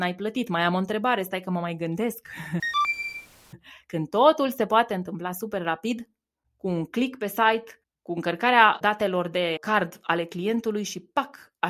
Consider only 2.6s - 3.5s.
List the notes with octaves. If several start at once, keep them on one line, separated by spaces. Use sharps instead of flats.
A#6
D6
D7